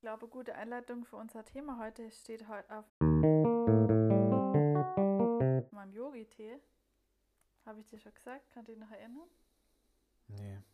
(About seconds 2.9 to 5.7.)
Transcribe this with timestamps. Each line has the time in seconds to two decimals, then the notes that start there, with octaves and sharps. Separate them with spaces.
3.01 D#2
3.23 D#3
3.45 A#3
3.67 A2
3.89 A2
4.10 G3
4.32 C4
4.54 D3
4.75 F#4
4.97 G3
5.19 A#3
5.40 C3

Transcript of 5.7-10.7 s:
meinem Yogi-Tee. Habe ich dir schon gesagt? Kannst du dich noch erinnern? Nee,